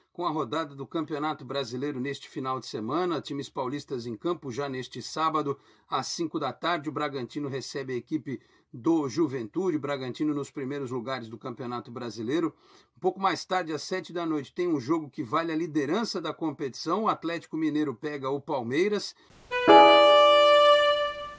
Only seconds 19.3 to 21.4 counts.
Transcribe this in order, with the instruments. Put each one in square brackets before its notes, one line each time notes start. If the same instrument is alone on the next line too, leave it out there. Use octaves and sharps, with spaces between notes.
[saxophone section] B4
[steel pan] E4 G#4 [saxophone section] D5